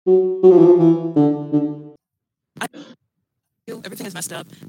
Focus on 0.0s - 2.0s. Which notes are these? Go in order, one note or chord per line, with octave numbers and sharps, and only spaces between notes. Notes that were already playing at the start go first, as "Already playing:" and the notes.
F#3
F#3
F3
E3
F3
E3
D3
D3